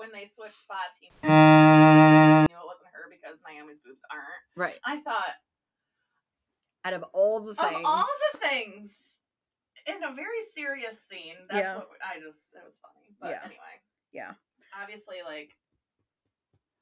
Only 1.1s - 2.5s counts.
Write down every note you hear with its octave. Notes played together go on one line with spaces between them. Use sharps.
D#3